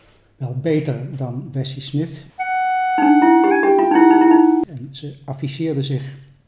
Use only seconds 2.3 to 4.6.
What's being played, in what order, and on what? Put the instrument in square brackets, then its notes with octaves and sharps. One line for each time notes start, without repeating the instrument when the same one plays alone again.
[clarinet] F#5
[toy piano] D#4
D4
E4
G4
[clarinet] G#5
[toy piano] G4 [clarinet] G5
[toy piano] F4
D#4
[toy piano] E4 [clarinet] F#5
[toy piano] D#4
E4
[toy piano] D#4 [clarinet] F#5